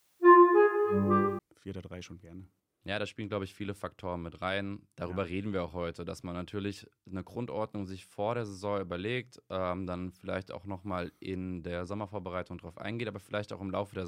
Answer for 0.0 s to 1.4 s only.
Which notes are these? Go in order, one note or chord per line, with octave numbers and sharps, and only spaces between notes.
F4
G#4
G2 G3 G#4
F4
G4